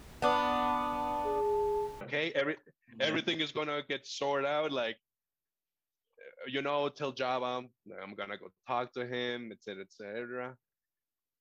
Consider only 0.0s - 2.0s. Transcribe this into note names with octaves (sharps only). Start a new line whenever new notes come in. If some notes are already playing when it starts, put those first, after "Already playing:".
B3 D4 A5
G#4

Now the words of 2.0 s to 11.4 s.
okay, every everything is gonna get sorted out. Like, you know, tell Jabba I'm gonna go talk to him, etc., etc.